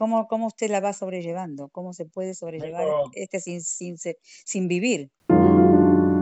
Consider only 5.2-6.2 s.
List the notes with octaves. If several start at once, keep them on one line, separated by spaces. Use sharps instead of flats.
F#2 D#3 G#3 F4
F#4
F4
D4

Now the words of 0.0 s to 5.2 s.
¿Cómo, cómo usted la va sobrellevando? ¿Cómo se puede sobrellevar este sin, sin, sin vivir?